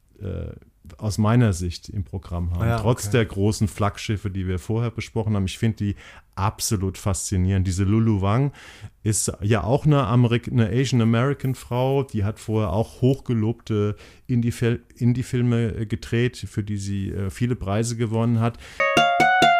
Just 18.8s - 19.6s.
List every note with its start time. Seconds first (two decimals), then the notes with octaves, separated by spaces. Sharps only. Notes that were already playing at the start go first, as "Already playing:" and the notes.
Already playing: C#5 D#5
18.97 F5
19.20 F#5
19.42 F5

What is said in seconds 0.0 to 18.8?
äh, aus meiner Sicht im Programm haben. Ja, Trotz okay. der großen Flaggschiffe, die wir vorher besprochen haben. Ich finde die absolut faszinierend. Diese Lulu Wang ist ja auch eine, Amerik eine Asian American Frau, die hat vorher auch hochgelobte Indie-Filme gedreht, für die sie äh, viele Preise gewonnen hat.